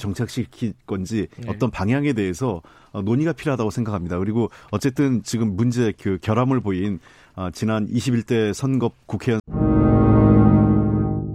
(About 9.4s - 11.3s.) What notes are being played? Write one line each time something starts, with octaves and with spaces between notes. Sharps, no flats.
G#1 C#2 A2 D#3